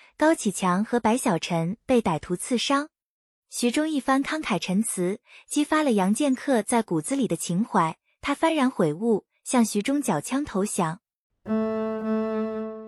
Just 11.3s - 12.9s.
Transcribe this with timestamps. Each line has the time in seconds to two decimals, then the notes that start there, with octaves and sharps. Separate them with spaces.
11.47 A3
12.03 A3